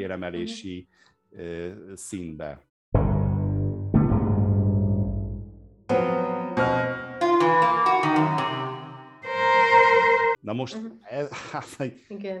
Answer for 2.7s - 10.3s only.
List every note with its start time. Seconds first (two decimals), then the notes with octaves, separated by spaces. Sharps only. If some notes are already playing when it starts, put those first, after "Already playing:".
2.94 G1 G2 D3
3.94 D3 A3 B3
4.09 A1 D2 G2 G#3
5.89 F3 F#3 B3 C4
6.57 B2 C4 F6
7.21 F4
7.40 E3
7.62 A#3
7.86 F#4
8.03 D#3
8.16 F#2
8.38 C3
9.27 A#4 C5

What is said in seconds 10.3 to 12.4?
Na most, uh-huh. ez, hát, Igen.